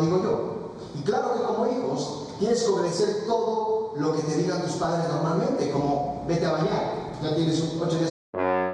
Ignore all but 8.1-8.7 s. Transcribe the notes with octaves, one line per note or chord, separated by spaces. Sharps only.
F#2